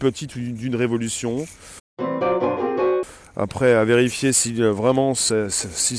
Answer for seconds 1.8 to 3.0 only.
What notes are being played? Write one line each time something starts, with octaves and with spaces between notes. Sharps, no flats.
E3 G3 A3 C4
F#3 F4 C5 D5
F#2 D4 C5 G5 G#5
C4 F4 G4 G#4 A#4
F#4 C5 D5 G#5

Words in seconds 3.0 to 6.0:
Après, à vérifier vraiment s'il